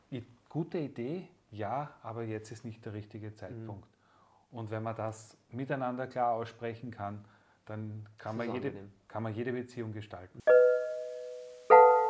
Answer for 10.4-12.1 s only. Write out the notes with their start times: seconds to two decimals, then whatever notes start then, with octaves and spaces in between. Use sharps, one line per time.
10.47 B4 D#5
11.70 A4 B4 F5 F#5 A5